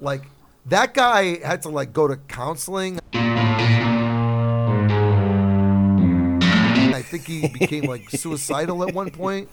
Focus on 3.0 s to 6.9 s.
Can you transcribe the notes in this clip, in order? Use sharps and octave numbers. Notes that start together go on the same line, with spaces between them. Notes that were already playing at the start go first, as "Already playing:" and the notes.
A#2
A2
A#2
A#2
G#2
G#2
G2
F2
G2
A2
A#2
C3